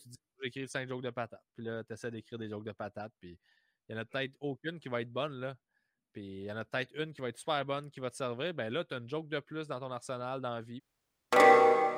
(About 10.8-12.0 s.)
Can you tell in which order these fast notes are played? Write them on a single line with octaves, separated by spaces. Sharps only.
B2 G3 D#3